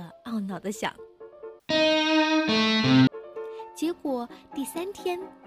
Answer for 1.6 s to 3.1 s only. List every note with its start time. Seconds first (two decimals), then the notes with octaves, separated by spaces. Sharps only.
1.70 D#4
2.49 A3
2.84 C3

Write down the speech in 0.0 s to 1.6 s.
懊恼的想。